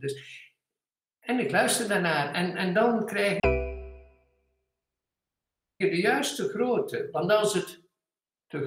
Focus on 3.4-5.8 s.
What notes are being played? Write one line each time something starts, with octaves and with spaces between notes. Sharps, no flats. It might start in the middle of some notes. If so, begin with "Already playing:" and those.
C2 G4 B4 E5 D7 D#7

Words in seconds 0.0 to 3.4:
Dus, en ik luisterde daarnaar. En, en dan krijg